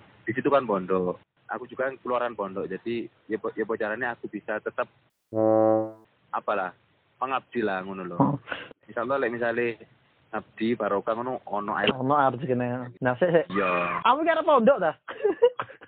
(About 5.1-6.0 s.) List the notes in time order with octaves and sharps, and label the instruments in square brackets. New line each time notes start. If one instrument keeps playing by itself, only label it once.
[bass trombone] A2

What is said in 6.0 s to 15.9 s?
apalah pengabdi lah ngono loh Oh. misalnya lek misalnya ngabdi barokah ngono ono air Ono kene. Nah, sik sik. iya Kamu kira pondok dah?